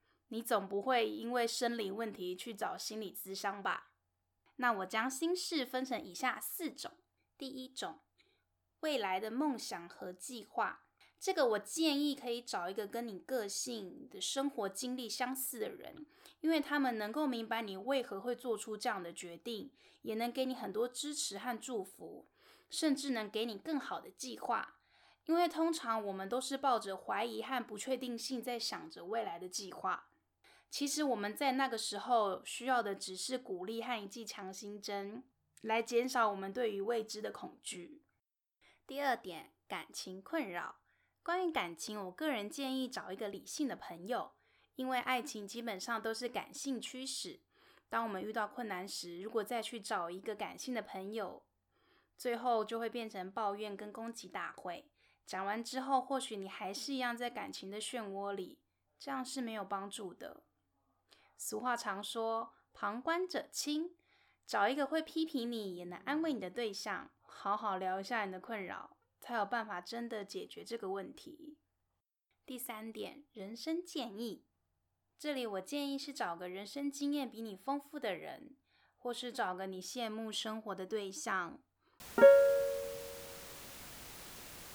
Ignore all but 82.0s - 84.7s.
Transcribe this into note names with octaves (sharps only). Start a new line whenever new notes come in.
A#4 C#5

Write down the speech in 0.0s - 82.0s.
你总不会因为生理问题去找心理咨商吧？那我将心事分成以下四种。第一种。未来的梦想和计划，这个我建议可以找一个跟你个性的生活经历相似的人，因为他们能够明白你为何会做出这样的决定，也能给你很多支持和祝福，甚至能给你更好的计划。因为通常我们都是抱着怀疑和不确定性在想着未来的计划，其实我们在那个时候需要的只是鼓励和一剂强心针，来减少我们对于未知的恐惧。第二点，感情困扰。关于感情，我个人建议找一个理性的朋友，因为爱情基本上都是感性驱使。当我们遇到困难时，如果再去找一个感性的朋友，最后就会变成抱怨跟攻击大会。讲完之后，或许你还是一样在感情的漩涡里，这样是没有帮助的。俗话常说，旁观者清，找一个会批评你也能安慰你的对象。好好聊一下你的困扰，才有办法真的解决这个问题。第三点，人生建议，这里我建议是找个人生经验比你丰富的人，或是找个你羡慕生活的对象，